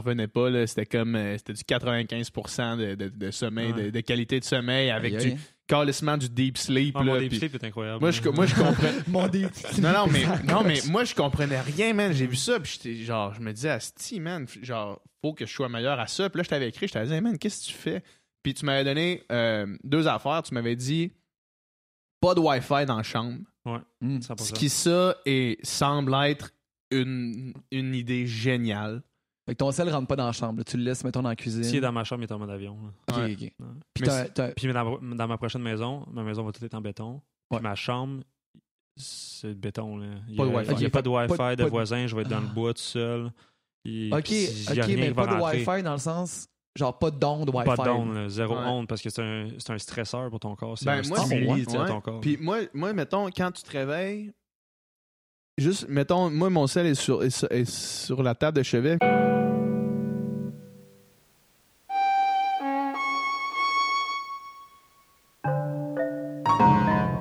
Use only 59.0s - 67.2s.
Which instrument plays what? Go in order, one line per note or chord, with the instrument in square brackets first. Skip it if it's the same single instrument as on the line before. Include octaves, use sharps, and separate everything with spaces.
[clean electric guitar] D2 A2 G3 B4 F#5
[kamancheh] G5
C#4
C#6
C#6
[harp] D3 [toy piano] D4 C5
[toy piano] C5 E5
[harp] A1 [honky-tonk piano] A#5 C#6
[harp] F1 C#2 C3 [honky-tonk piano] G#2 [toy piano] C5 A#5
[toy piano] F4 D#5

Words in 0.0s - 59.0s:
revenais pas, là. C'était comme, euh, c'était du 95% de, de, de sommeil, Ouais. de, de qualité de sommeil avec Aïe, du calissement du deep sleep, Ah, là. mon deep sleep est incroyable. moi, je, moi, je comprends. Mon dé- Non, non, mais, non, mais moi, je comprenais rien, man. J'ai vu ça, puis j'étais genre, je me disais, Asti, man, genre, faut que je sois meilleur à ça. Puis là, je t'avais écrit, je t'avais dit, Hey, man, qu'est-ce que tu fais? Puis tu m'avais donné euh, deux affaires. Tu m'avais dit, pas de Wi-Fi dans la chambre. Hmm. 100%. Ce qui, ça, et semble être une, une idée géniale. Fait que ton sel rentre pas dans la chambre. là. Tu le laisses, mettons, dans la cuisine. S'il est dans ma chambre, il est en mode avion. là. Ok, Ouais. ok. Ouais. Puis Mais t'as- c'est- t'as- Puis dans, dans ma prochaine maison, ma maison va tout être en béton. Puis Ouais. ma chambre, c'est le béton. Là. Il Pas de a- Wi-Fi. Il n'y a Ok, pas de Wi-Fi pas- de pas de- voisin, je vais être dans le bois tout seul. Il- Ok, puis il y a ok, rien mais qui va pas de rentrer. Wi-Fi dans le sens. Genre pas d'onde Wi-Fi. Pas d'onde, zéro Ouais. onde, parce que c'est un, c'est un stresseur pour ton corps. C'est Ben, un moi, c'est- stimuli Ouais. ton corps. Puis moi, moi, mettons, quand tu te réveilles, juste, mettons, moi, mon sel est sur, est sur, est sur la table de chevet.